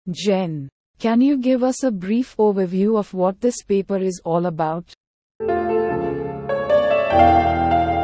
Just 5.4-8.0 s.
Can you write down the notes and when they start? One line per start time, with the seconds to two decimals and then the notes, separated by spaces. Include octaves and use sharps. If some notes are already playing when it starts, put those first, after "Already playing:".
Already playing: E1 D2 G4 A4
5.48 F4
5.69 A4
5.89 C#2 C#3 F3 A4
6.49 C#5
6.70 D5
6.90 E5
7.10 E1 E2 E3 G5
7.19 F5
7.27 G5
7.71 F5